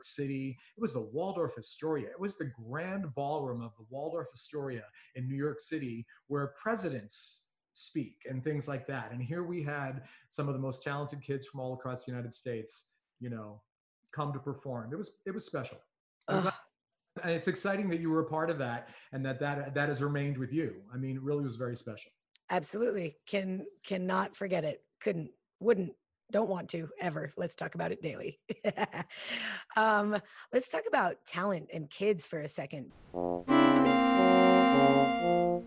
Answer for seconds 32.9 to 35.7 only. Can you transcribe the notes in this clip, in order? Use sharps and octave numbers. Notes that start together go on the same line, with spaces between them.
F2
C#3 C4 D4 E4
A#3 F5
F#3
C#3
F3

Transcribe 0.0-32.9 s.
City. It was the Waldorf Astoria. It was the grand ballroom of the Waldorf Astoria in New York City where presidents speak and things like that. And here we had some of the most talented kids from all across the United States, you know, come to perform. It was it was special. And it's exciting that you were a part of that and that that that has remained with you. I mean, it really was very special. Absolutely. Can cannot forget it. Couldn't wouldn't don't want to ever. Let's talk about it daily. um, let's talk about talent and kids for a second